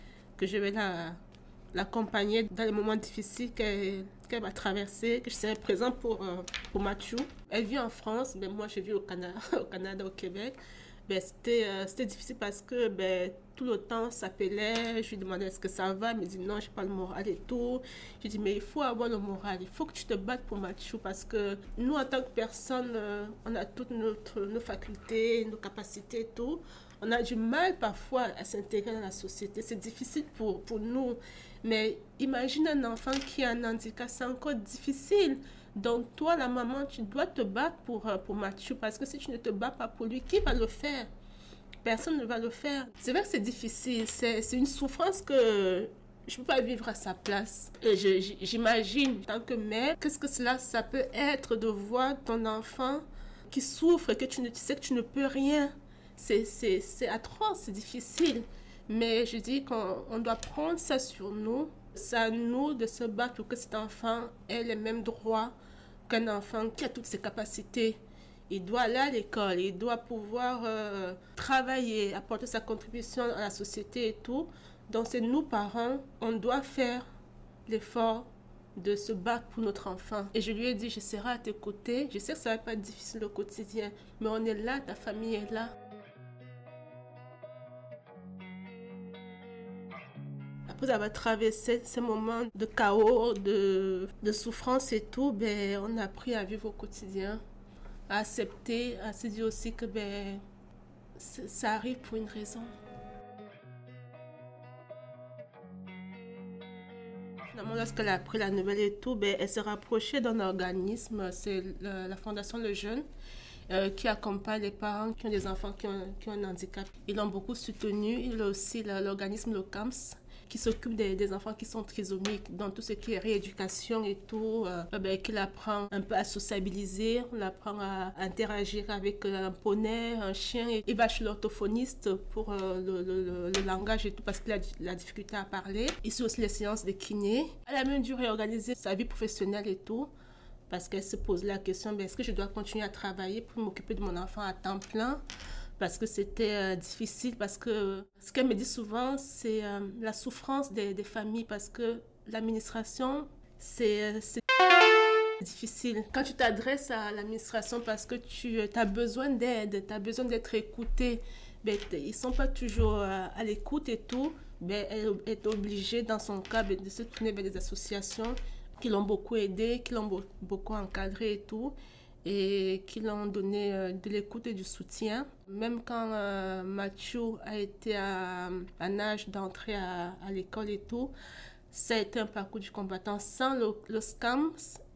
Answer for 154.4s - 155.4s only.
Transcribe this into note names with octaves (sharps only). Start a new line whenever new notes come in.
C5
F#4
F4
A4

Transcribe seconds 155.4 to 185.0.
difficile. Quand tu t'adresses à l'administration parce que tu as besoin d'aide, tu as besoin d'être écouté, ben, ils sont pas toujours à l'écoute et tout, ben, elle est obligée, dans son cas, ben, de se tourner vers des associations qui l'ont beaucoup aidé, qui l'ont beaucoup encadré et tout et qui l'ont donné euh, de l'écoute et du soutien. Même quand euh, Mathieu a été à, un âge d'entrer à, l'école et tout, ça a été un parcours du combattant. Sans le, le SCAM,